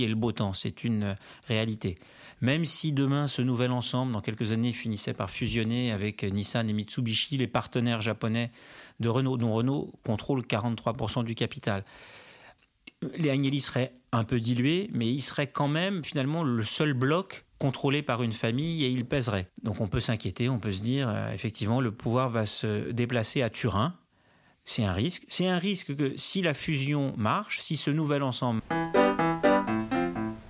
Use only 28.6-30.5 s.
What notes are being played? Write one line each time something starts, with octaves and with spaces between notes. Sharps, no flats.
E3
G3 B3 D4 G4
E3
G3 B3 D4 G4
A2
F3 C4
A2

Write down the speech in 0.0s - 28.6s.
et le beau temps. C'est une euh, réalité. Même si demain, ce nouvel ensemble, dans quelques années, finissait par fusionner avec Nissan et Mitsubishi, les partenaires japonais de Renault, dont Renault contrôle 43% du capital. Les Agnelli seraient un peu dilués, mais ils seraient quand même finalement le seul bloc contrôlé par une famille et il pèserait. Donc on peut s'inquiéter, on peut se dire, euh, effectivement, le pouvoir va se déplacer à Turin. C'est un risque. C'est un risque que si la fusion marche, si ce nouvel ensemble